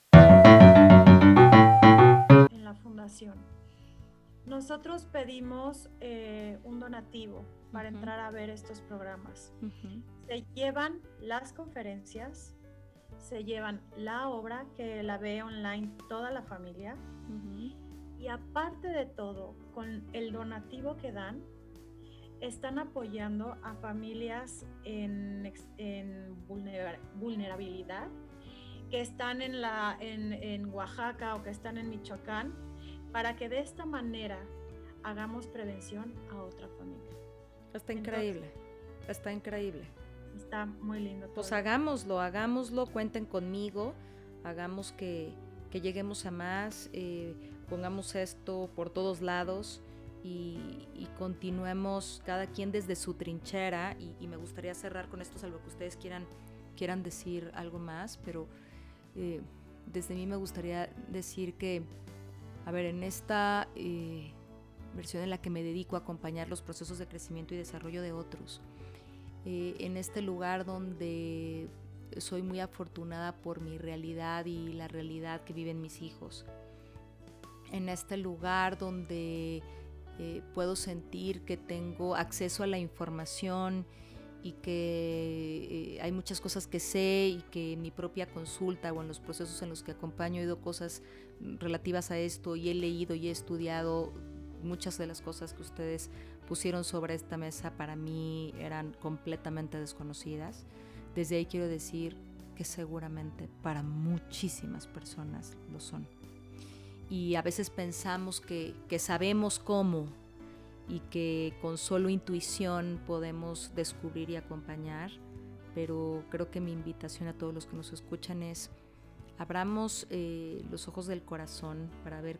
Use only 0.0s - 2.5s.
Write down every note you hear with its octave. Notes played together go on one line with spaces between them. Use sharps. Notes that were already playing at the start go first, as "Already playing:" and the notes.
E2 E5
F#2
A2
F#2
G2
F#2
F#2
G2
B2 G5
A2
A2
B2
C#3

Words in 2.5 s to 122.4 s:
la fundación. Nosotros pedimos eh, un donativo para entrar a ver estos programas. Se llevan las conferencias, se llevan la obra que la ve online toda la familia. Y aparte de todo, con el donativo que dan, están apoyando a familias en, en vulnerabilidad que están en, la, en, Oaxaca o que están en Michoacán, para que de esta manera hagamos prevención a otra familia. Está increíble, está increíble. Está muy lindo. Pues hagámoslo, hagámoslo, cuenten conmigo, hagamos que, lleguemos a más, eh, pongamos esto por todos lados. Y, continuemos cada quien desde su trinchera y, me gustaría cerrar con esto salvo que ustedes quieran quieran decir algo más pero eh, desde mí me gustaría decir que, a ver, en esta eh, versión en la que me dedico a acompañar los procesos de crecimiento y desarrollo de otros, eh, en este lugar donde soy muy afortunada por mi realidad y la realidad que viven mis hijos, en este lugar donde puedo sentir que tengo acceso a la información, y que eh, hay muchas cosas que sé y que en mi propia consulta o en los procesos en los que acompaño he oído cosas relativas a esto y he leído y he estudiado muchas de las cosas que ustedes pusieron sobre esta mesa para mí eran completamente desconocidas. Desde ahí quiero decir que seguramente para muchísimas personas lo son. Y a veces pensamos que, que sabemos cómo y que con solo intuición podemos descubrir y acompañar, pero creo que mi invitación a todos los que nos escuchan es abramos eh, los ojos del corazón para ver